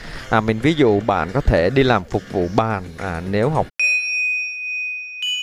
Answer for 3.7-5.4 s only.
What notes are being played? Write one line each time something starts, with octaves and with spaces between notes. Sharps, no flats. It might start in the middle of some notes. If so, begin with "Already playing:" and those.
D#7
F#7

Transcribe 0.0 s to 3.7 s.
à, mình ví dụ bạn có thể đi làm phục vụ bàn à, nếu học